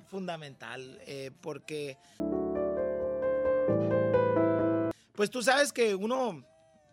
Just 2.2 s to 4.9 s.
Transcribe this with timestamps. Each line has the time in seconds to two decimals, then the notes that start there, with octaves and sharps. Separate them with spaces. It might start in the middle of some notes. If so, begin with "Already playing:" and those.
Already playing: D2 D3 F#3 A3 D4 E4
2.32 F#4
2.55 D5
2.77 C5
3.00 C5
3.22 C5
3.45 C5
3.68 A2 E3 G3 D5
3.91 C5
4.14 B4
4.36 E4
4.59 E4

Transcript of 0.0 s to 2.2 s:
fundamental, eh, porque